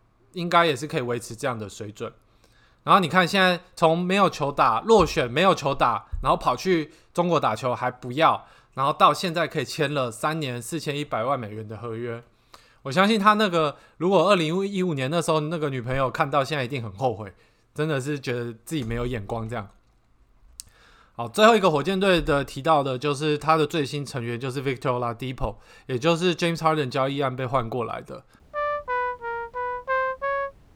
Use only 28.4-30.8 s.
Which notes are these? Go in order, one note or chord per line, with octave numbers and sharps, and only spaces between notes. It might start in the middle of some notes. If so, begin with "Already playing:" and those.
D5
B4
A#4
B4
C5
C#5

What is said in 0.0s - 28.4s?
应该也是可以维持这样的水准。然后你看，现在从没有球打落选，没有球打，然后跑去中国打球还不要，然后到现在可以签了三年四千一百万美元的合约。我相信他那个，如果二零一五年那时候那个女朋友看到，现在一定很后悔，真的是觉得自己没有眼光这样。好，最后一个火箭队的提到的就是他的最新成员就是 Victor l a d i p o 也就是 James Harden 交易案被换过来的。